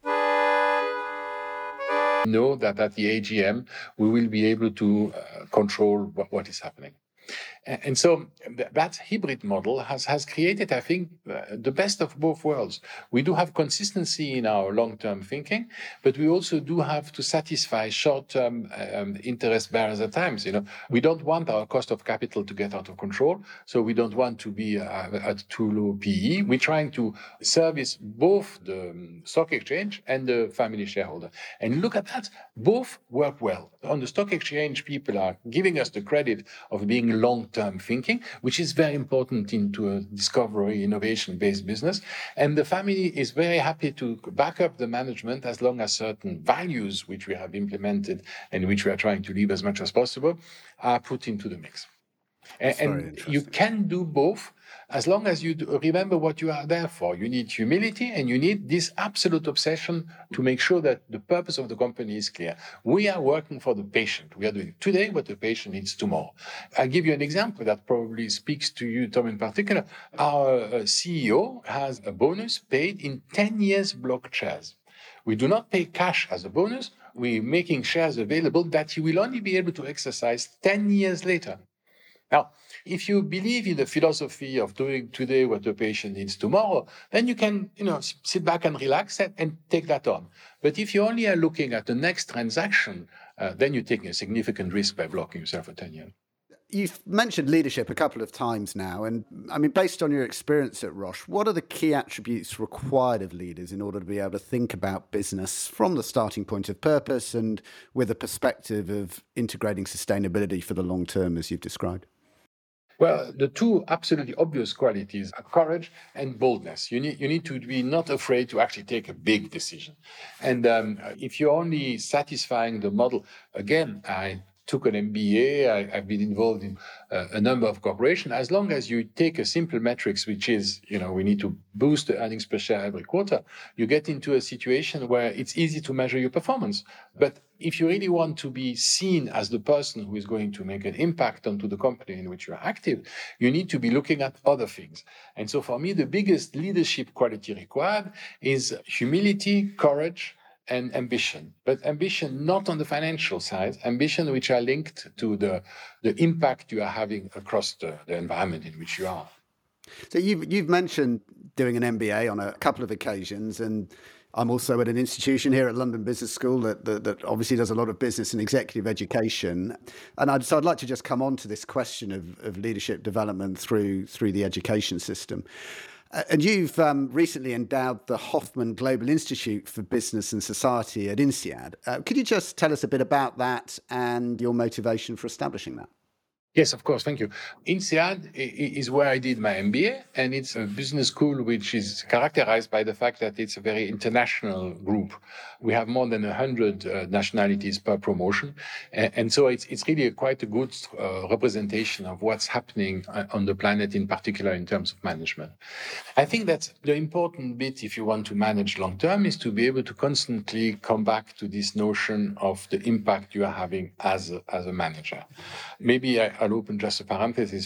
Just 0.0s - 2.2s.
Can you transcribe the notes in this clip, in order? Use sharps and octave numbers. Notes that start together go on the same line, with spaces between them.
D4 G#4 B4
D4 G#4
C#5
D4 G#4 B4 D5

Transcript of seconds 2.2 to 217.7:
know that at the AGM, we will be able to uh, control what, what is happening. And so that hybrid model has, has created, I think, the best of both worlds. We do have consistency in our long term thinking, but we also do have to satisfy short term um, interest bearers at times. You know, we don't want our cost of capital to get out of control, so we don't want to be uh, at too low PE. We're trying to service both the um, stock exchange and the family shareholder. And look at that, both work well. On the stock exchange, people are giving us the credit of being long term thinking, which is very important into a discovery, innovation based business. And the family is very happy to back up the management as long as certain values, which we have implemented and which we are trying to leave as much as possible, are put into the mix. That's and you can do both as long as you remember what you are there for. You need humility and you need this absolute obsession to make sure that the purpose of the company is clear. We are working for the patient. We are doing today what the patient needs tomorrow. I'll give you an example that probably speaks to you, Tom, in particular. Our uh, CEO has a bonus paid in 10 years block shares. We do not pay cash as a bonus. We're making shares available that he will only be able to exercise 10 years later. Now, if you believe in the philosophy of doing today what the patient needs tomorrow, then you can, you know, sit back and relax and, and take that on. But if you only are looking at the next transaction, uh, then you're taking a significant risk by blocking yourself for 10 years. You've mentioned leadership a couple of times now. And I mean, based on your experience at Roche, what are the key attributes required of leaders in order to be able to think about business from the starting point of purpose and with a perspective of integrating sustainability for the long term, as you've described? Well, the two absolutely obvious qualities are courage and boldness. You need, you need to be not afraid to actually take a big decision. And um, if you're only satisfying the model, again, I took an MBA. I, have been involved in uh, a number of corporations. As long as you take a simple metrics, which is, you know, we need to boost the earnings per share every quarter, you get into a situation where it's easy to measure your performance. But if you really want to be seen as the person who is going to make an impact onto the company in which you are active, you need to be looking at other things. And so for me, the biggest leadership quality required is humility, courage, and ambition, but ambition not on the financial side, ambition which are linked to the, the impact you are having across the, the environment in which you are. So you've you've mentioned doing an MBA on a couple of occasions, and I'm also at an institution here at London Business School that, that, that obviously does a lot of business and executive education. And I'd, so I'd like to just come on to this question of, of leadership development through through the education system. Uh, and you've um, recently endowed the Hoffmann Global Institute for Business and Society at INSEAD. Uh, could you just tell us a bit about that and your motivation for establishing that? Yes, of course. Thank you. INSEAD is where I did my MBA, and it's a business school which is characterized by the fact that it's a very international group. We have more than 100 uh, nationalities per promotion. And, and, so it's, it's really a quite a good uh, representation of what's happening uh, on the planet, in particular in terms of management. I think that the important bit, if you want to manage long term, is to be able to constantly come back to this notion of the impact you are having as a, as a manager. Maybe I, I'll open just a parenthesis.